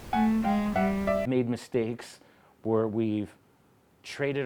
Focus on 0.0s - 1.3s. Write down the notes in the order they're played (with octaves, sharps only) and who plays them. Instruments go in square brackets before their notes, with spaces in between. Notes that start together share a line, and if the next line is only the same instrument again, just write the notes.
[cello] A3 [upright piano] F#5 G#5
[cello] G#3 [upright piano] F5 G5
[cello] G3 [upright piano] E5 F#5
[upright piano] D5 E5